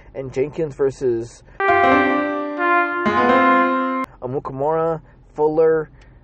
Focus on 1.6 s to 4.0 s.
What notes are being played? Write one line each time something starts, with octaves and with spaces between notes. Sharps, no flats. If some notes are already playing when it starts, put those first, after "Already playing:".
Already playing: G4
F4
C4
D4
F4
F4
G#3
B3
C4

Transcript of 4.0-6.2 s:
Amukamara, Fuller,